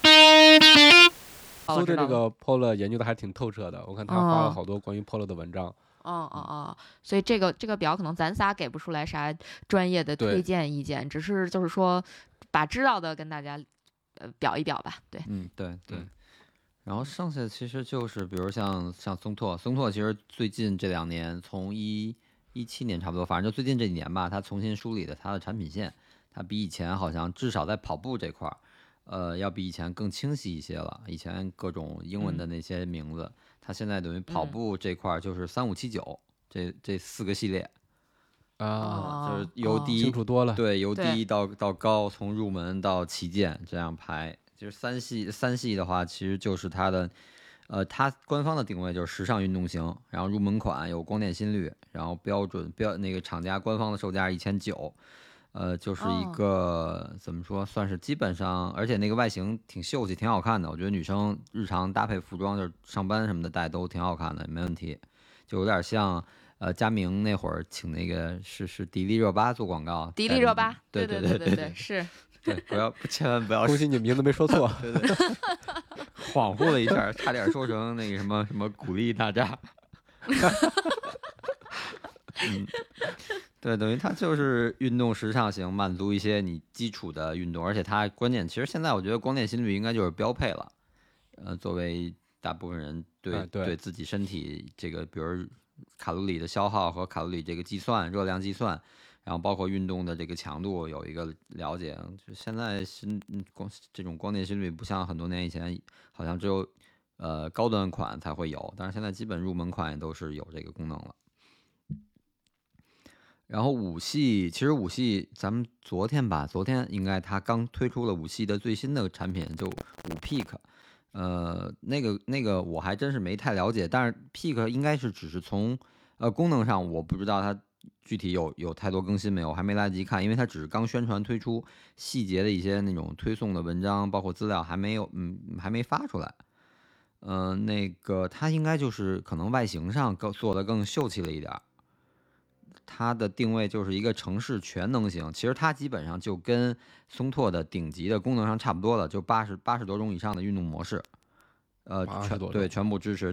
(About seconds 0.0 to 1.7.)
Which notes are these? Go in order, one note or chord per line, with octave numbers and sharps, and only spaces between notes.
D#4
D#4
D4
F4